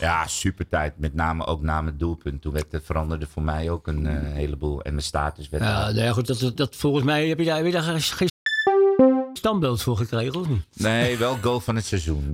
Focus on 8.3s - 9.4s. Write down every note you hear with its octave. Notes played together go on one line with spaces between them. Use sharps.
A6
G4
C4